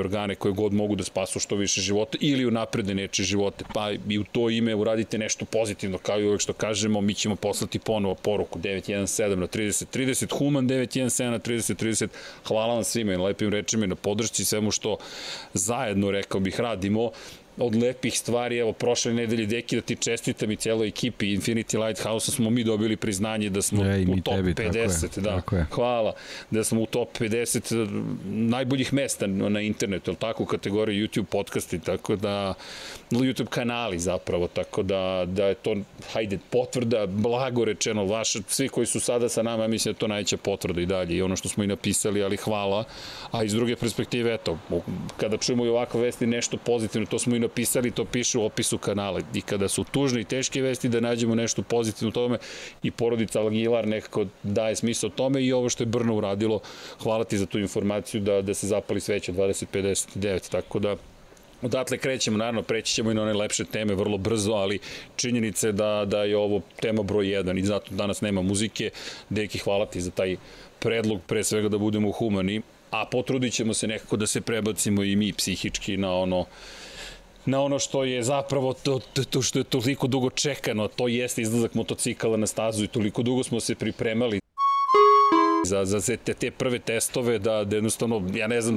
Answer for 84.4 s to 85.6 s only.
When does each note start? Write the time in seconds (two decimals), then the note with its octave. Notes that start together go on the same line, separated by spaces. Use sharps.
84.58 C#6
84.87 C6
84.94 G#4 C#6
85.32 E4 C6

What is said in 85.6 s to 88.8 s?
za, za te, te prve testove da, da jednostavno, ja ne znam